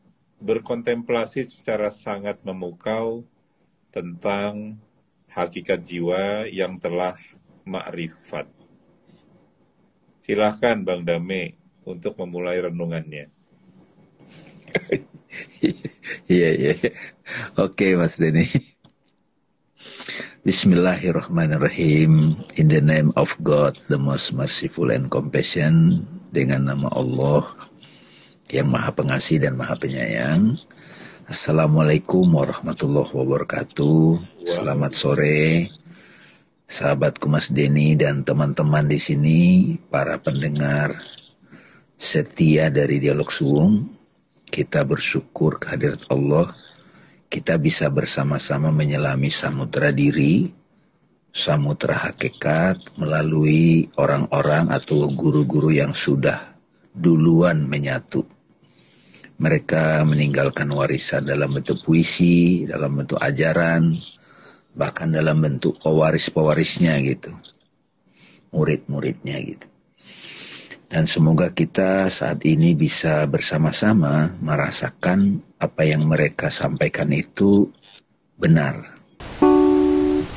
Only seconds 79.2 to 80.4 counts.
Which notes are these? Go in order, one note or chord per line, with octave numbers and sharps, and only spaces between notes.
D4 F#4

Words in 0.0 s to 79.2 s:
berkontemplasi secara sangat memukau tentang hakikat jiwa yang telah makrifat. Silahkan Bang Dame untuk memulai renungannya. Iya, iya. Oke, Mas Denny. Bismillahirrahmanirrahim. In the name of God, the most merciful and compassion. Dengan nama Allah yang maha pengasih dan maha penyayang. Assalamualaikum warahmatullahi wabarakatuh. Selamat sore. Sahabatku Mas Denny dan teman-teman di sini, para pendengar setia dari Dialog Suwung, kita bersyukur kehadirat Allah, kita bisa bersama-sama menyelami samudera diri, samudera hakikat melalui orang-orang atau guru-guru yang sudah duluan menyatu. Mereka meninggalkan warisan dalam bentuk puisi, dalam bentuk ajaran, bahkan dalam bentuk pewaris-pewarisnya gitu. Murid-muridnya gitu. Dan semoga kita saat ini bisa bersama-sama merasakan apa yang mereka sampaikan itu benar.